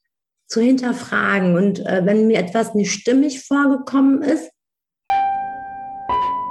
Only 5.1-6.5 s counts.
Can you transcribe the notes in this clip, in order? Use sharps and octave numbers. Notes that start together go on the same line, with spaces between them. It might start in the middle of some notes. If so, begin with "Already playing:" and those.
Already playing: G5
B5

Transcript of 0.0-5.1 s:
zu hinterfragen. Und äh, wenn mir etwas nicht stimmig vorgekommen ist,